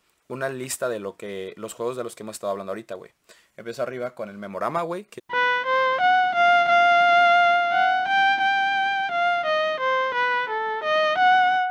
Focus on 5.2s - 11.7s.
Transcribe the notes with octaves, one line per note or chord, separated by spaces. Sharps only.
B4
C5
F#5
F5
F5
F#5
G5
G5
F5
D#5
C5
B4
A4
D#5
F#5